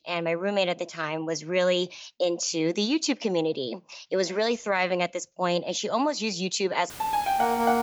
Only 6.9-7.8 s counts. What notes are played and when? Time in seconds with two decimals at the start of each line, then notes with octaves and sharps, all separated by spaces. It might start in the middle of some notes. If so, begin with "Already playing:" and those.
7.00 A5
7.13 G#5
7.26 G5
7.39 A#3 F#5
7.57 A#3
7.67 F#5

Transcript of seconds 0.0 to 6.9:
and my roommate at the time was really into the YouTube community. It was really thriving at this point and she almost used YouTube as